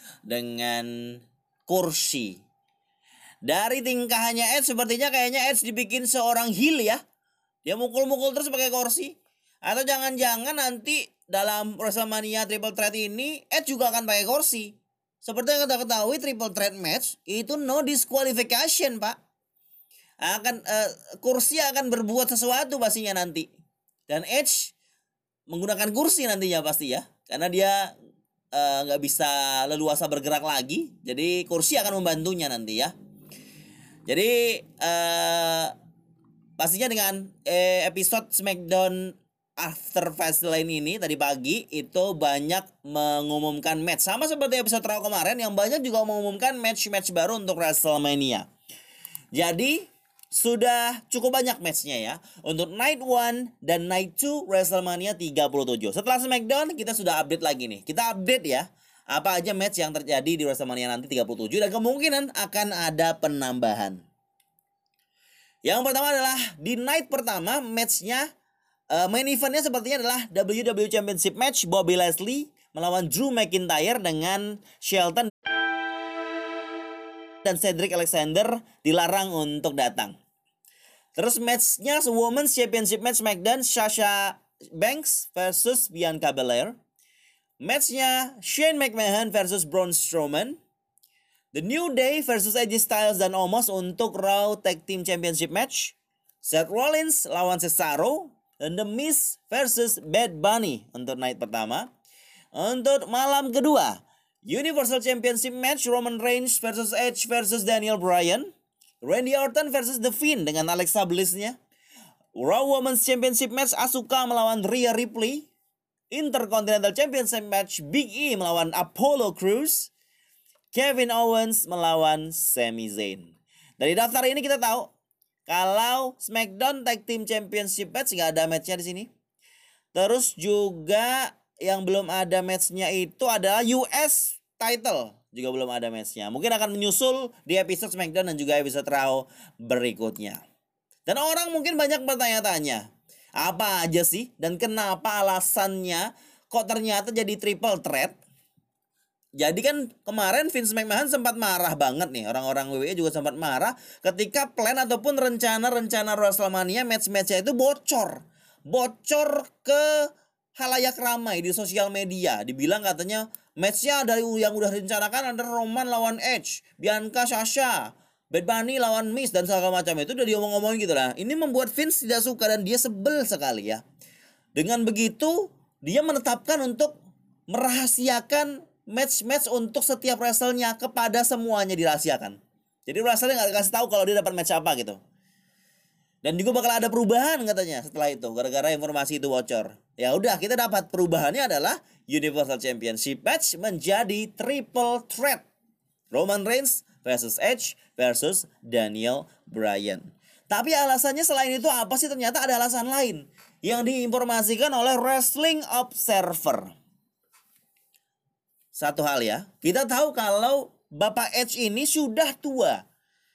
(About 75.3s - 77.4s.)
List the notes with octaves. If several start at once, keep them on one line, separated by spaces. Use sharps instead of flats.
E4 A4 E5 G5